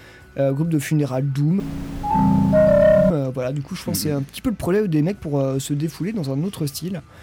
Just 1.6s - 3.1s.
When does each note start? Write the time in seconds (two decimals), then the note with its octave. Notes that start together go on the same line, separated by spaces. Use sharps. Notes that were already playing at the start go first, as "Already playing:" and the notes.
Already playing: D#3 F#3 A3 C#4 E4
2.03 G#5
2.10 F#2 C#3 E3 G3 C4 A5
2.53 D#5
2.67 D5
2.80 D#5
2.95 D3 F#3